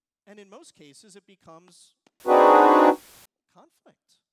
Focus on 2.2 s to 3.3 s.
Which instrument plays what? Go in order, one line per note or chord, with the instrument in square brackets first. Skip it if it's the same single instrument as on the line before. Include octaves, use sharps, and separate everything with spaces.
[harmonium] C4 D4 D#4 F#4 G#4 B4